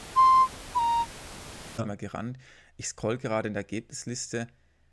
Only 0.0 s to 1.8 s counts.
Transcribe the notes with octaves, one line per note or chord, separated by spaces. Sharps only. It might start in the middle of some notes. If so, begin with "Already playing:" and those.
C6
B5
A#5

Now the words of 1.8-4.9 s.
nicht mal gerannt. Ich scroll gerade in der Ergebnisliste.